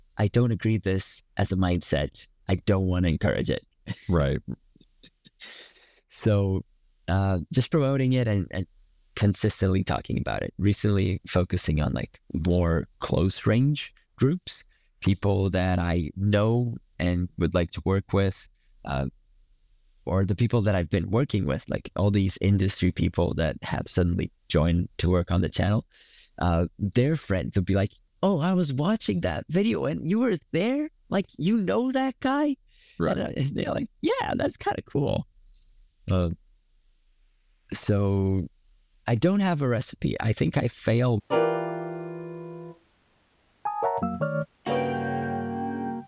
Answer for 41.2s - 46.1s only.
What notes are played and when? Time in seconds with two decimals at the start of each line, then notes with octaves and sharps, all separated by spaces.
41.30 E3 F4 G4 A#4 B4 D5
43.65 G#5 A5 D#6
43.83 A#4 C#5 E5 F#5 A5 A#5
44.01 F2 F#3 A#3 F5 E6
44.20 D#3 A3 C#5 D5 F6
44.67 G2 C#3 A#3 F#4 B4 F5 G5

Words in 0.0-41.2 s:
I don't agree this as a mindset. I don't want to encourage it. Right. So uh, just promoting it and, and consistently talking about it. Recently focusing on like more close range groups, people that I know and would like to work with, uh, or the people that I've been working with, like all these industry people that have suddenly joined to work on the channel. Uh, their friends would be like, "Oh, I was watching that video and you were there. Like, you know that guy." Right. And, uh, and they're like, "Yeah, that's kind of cool." Uh, so I don't have a recipe. I think I fail